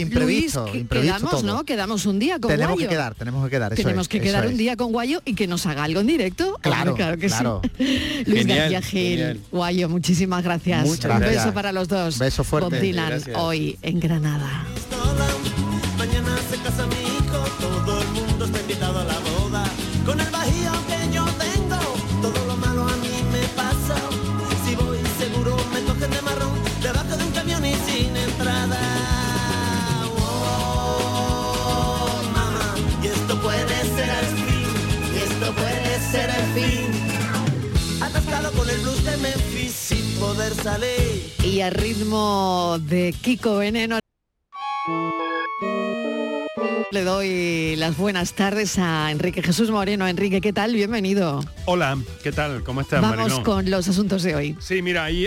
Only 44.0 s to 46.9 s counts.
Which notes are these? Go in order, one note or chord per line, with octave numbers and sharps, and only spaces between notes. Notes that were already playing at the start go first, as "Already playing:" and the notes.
G5 G#5 C#6
E3 E4 A4
B4 G#5 G#6
G3 A#3 D#5
D4 A4
A3 A#3 G4 G#4 B4 D5